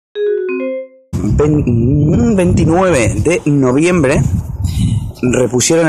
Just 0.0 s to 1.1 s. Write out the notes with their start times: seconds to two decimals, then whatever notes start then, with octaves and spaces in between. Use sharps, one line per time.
0.15 G#4
0.27 F#4
0.38 F#4
0.49 C4
0.60 C5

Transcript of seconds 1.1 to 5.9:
29 de noviembre repusieron